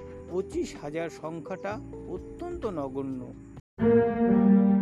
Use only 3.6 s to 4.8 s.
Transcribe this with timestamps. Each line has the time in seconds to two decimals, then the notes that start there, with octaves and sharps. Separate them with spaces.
3.79 A#3
4.29 G3